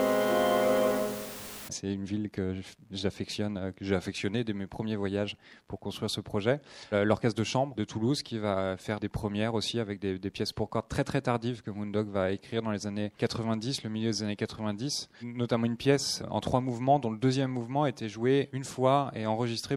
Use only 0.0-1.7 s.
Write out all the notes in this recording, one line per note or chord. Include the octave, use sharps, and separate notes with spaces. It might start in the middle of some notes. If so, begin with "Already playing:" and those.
Already playing: B2 G#3 C4
F4